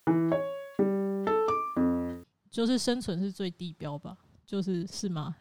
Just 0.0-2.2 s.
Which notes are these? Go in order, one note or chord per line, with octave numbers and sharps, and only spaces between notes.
E3
C#5
G3
A4
D6
F2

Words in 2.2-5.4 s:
就是生存是最低标吧？就是是吗？